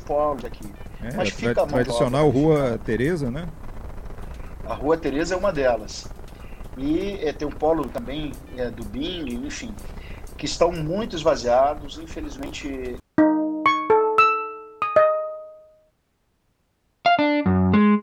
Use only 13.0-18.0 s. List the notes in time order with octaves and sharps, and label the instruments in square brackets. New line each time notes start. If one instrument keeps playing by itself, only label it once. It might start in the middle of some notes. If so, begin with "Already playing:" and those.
[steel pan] D#4
C#6
A4
E6
D#6
D#5
[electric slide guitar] F5
D4
F#2
G#3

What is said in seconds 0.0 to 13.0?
polos aqui. É, mas fica a tradicional Rua Tereza, né? A Rua Tereza é uma delas. E é, tem um polo também é, do Bing, enfim que estão muito esvaziados. Infelizmente,